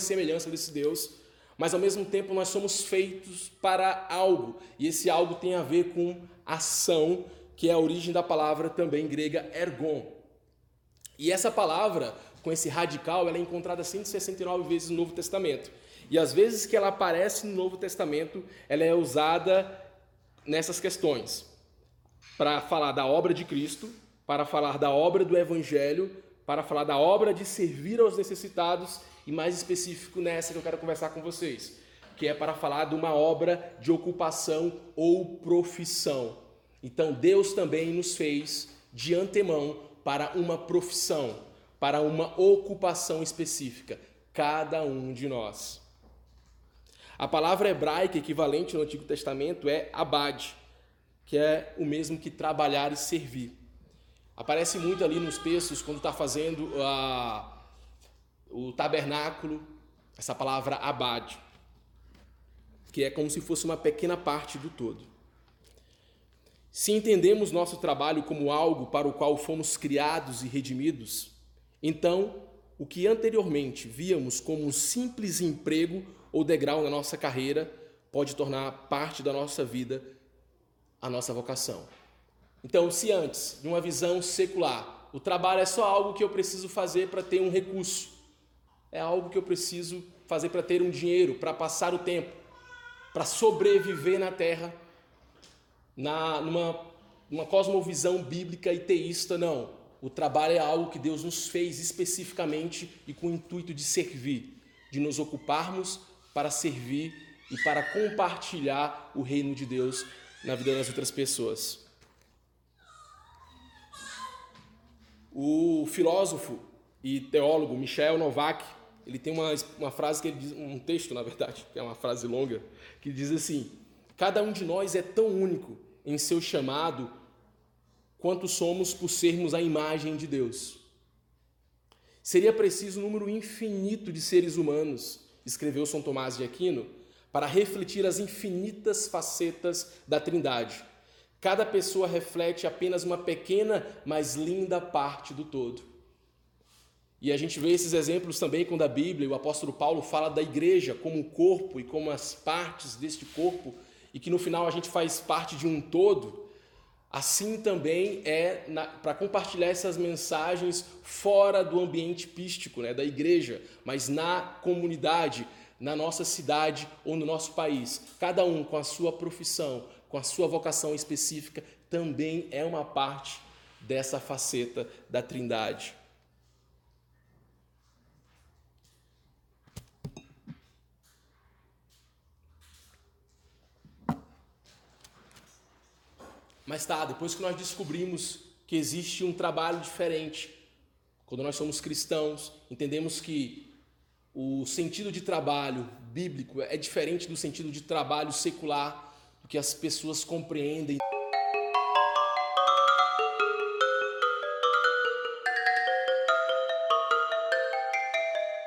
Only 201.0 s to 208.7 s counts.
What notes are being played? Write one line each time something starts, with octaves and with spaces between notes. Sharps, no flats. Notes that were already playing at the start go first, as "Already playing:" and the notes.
Already playing: C#5 G5 A5
G#4
F5 G5
G#4
F#5 B5 C#6
D5 A#5 C6
D5 C6 D6
F#5
C#5 C#6 D#6
D6 E6
C#5 D6 E6
D#6 F6
F#5 D6 E6
A4
G#4 D#6 F6
G#4
C5 E6 F#6
G#4
B4 D#6 F6
D5
B4 D6 E6
D#6 F6
B4 E6 F#6
A#4
A#4
F#5 G6 A6
G#6 A#6
F#5 G#6 A#6
G#6 A#6
C5
C5
E5 D#6 F6
C5
E5
A#4 C#6 D#6
A#4 D#6 F6
E5
C5 G6 A6
G5
G5 C7 D7
E5 C7 D7
D#5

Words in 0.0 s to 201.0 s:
e semelhança desse Deus, mas ao mesmo tempo nós somos feitos para algo, e esse algo tem a ver com ação, que é a origem da palavra também grega ergon. E essa palavra, com esse radical, ela é encontrada 169 vezes no Novo Testamento. E às vezes que ela aparece no Novo Testamento, ela é usada nessas questões para falar da obra de Cristo, para falar da obra do Evangelho, para falar da obra de servir aos necessitados e mais específico nessa que eu quero conversar com vocês, que é para falar de uma obra de ocupação ou profissão. Então Deus também nos fez de antemão para uma profissão, para uma ocupação específica, cada um de nós. A palavra hebraica equivalente no Antigo Testamento é abad, que é o mesmo que trabalhar e servir. Aparece muito ali nos textos quando está fazendo a, o tabernáculo, essa palavra abad, que é como se fosse uma pequena parte do todo. Se entendemos nosso trabalho como algo para o qual fomos criados e redimidos, então o que anteriormente víamos como um simples emprego ou degrau na nossa carreira pode tornar parte da nossa vida a nossa vocação. Então, se antes, de uma visão secular, o trabalho é só algo que eu preciso fazer para ter um recurso, é algo que eu preciso fazer para ter um dinheiro, para passar o tempo, para sobreviver na terra, na, numa, numa cosmovisão bíblica e teísta, não. O trabalho é algo que Deus nos fez especificamente e com o intuito de servir, de nos ocuparmos para servir e para compartilhar o reino de Deus na vida das outras pessoas. O filósofo e teólogo Michel Novak, ele tem uma, uma frase que ele diz, um texto, na verdade, que é uma frase longa, que diz assim: Cada um de nós é tão único em seu chamado quanto somos por sermos a imagem de Deus. Seria preciso um número infinito de seres humanos, escreveu São Tomás de Aquino, para refletir as infinitas facetas da Trindade Cada pessoa reflete apenas uma pequena, mas linda parte do todo. E a gente vê esses exemplos também quando a Bíblia, o apóstolo Paulo fala da igreja como um corpo e como as partes deste corpo, e que no final a gente faz parte de um todo. Assim também é para compartilhar essas mensagens fora do ambiente pístico, né, da igreja, mas na comunidade, na nossa cidade ou no nosso país, cada um com a sua profissão, com a sua vocação específica, também é uma parte dessa faceta da Trindade. Mas tá, depois que nós descobrimos que existe um trabalho diferente, quando nós somos cristãos, entendemos que o sentido de trabalho bíblico é diferente do sentido de trabalho secular do que as pessoas compreendem